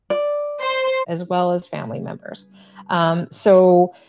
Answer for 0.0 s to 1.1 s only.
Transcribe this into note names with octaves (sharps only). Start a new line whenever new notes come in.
D5
C5 C6